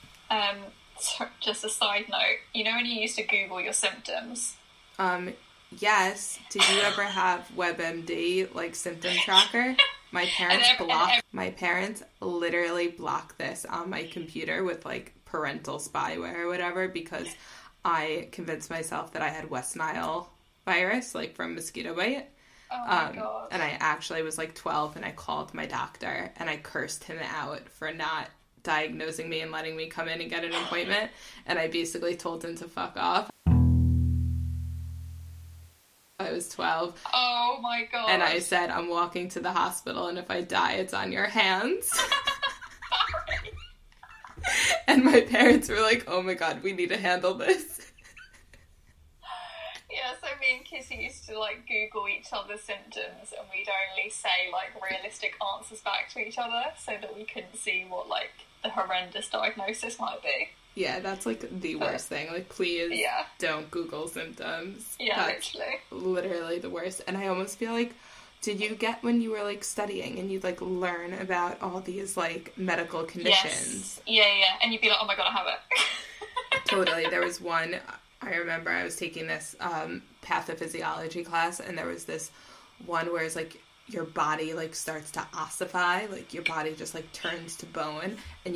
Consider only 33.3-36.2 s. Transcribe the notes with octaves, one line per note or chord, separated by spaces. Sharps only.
E2 B2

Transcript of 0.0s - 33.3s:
Um, so just a side note, you know when you used to Google your symptoms? Um, yes. Did you ever have WebMD like symptom tracker? My parents ev- and block. ev- My parents literally block this on my computer with like parental spyware or whatever because I convinced myself that I had West Nile virus, like from mosquito bite. Oh my Um, god. and I actually was like 12 and I called my doctor and I cursed him out for not diagnosing me and letting me come in and get an appointment. And I basically told him to fuck off.